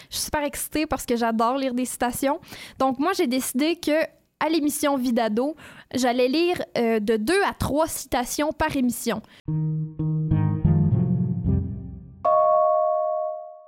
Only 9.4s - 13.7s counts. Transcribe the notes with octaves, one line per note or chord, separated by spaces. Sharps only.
D#3
D#3
G#2 D3 D#3
F#2 D#3 F3 G#3
A2 C3 F3 F#3
C2 F2 C3 G3
D#5 F5 C#6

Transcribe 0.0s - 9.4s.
Je suis super excitée parce que j'adore lire des citations. Donc, moi, j'ai décidé que à l'émission Vidado, j'allais lire euh, de deux à trois citations par émission,